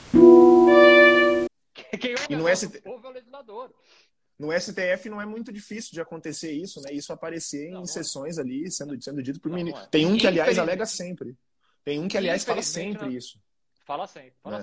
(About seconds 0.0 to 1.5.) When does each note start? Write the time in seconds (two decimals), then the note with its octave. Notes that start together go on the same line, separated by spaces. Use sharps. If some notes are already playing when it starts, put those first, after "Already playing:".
0.14 B3 E4 F4
0.73 D5